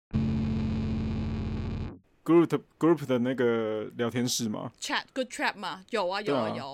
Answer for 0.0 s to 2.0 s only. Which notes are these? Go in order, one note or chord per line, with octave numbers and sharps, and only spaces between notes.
D#1 F#2 C#3 A3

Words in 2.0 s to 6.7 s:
group group 的那个聊天室吗？Chat good trap 吗？有啊，有啊，有。